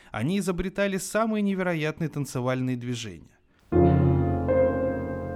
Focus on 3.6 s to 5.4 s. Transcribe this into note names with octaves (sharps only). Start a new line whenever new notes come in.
F1 F2 C#3 F4
C5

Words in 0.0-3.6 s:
они изобретали самые невероятные танцевальные движения.